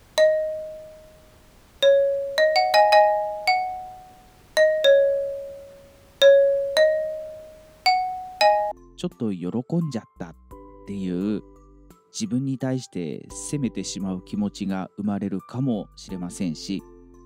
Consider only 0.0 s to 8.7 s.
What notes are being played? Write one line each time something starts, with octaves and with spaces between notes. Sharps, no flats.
D#5
C#5
D#5
F#5
D#5 G#5
D#5 G#5
F#5
D#5
C#5
C#5
D#5
F#5
D#5 G#5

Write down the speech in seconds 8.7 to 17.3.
ちょっと喜んじゃったっていう自分に対して責めてしまう気持ちが生まれるかもしれませんし